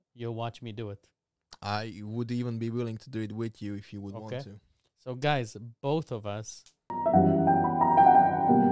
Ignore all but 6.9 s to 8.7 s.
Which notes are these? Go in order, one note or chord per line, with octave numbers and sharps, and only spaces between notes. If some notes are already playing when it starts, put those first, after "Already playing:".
Already playing: A#5
E5
F#2 E3 G3 F#5
G5
B5
A#5
G5
F#5
G5
B2 G3 A#3